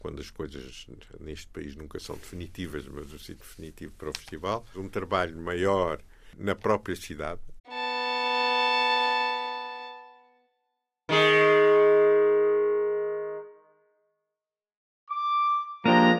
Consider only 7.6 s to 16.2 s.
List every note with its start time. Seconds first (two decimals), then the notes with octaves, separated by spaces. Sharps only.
7.70 B3 A5
11.09 D#3 G#3 G#4
15.10 D6
15.85 F3 G#3 A#3 D4 G4 A#5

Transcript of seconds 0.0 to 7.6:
quando as coisas neste país nunca são definitivas, mas o sítio definitivo para o festival. Um trabalho maior na própria cidade,